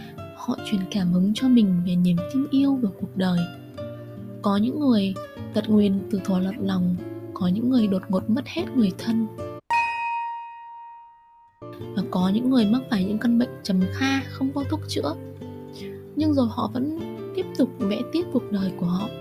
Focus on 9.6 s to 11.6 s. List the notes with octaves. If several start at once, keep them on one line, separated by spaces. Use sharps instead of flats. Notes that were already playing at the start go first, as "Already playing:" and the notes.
A#5 D#7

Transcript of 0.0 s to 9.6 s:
Họ truyền cảm hứng cho mình về niềm tin yêu vào cuộc đời. Có những người tật nguyền từ thỏa lật lòng, có những người đột ngột mất hết người thân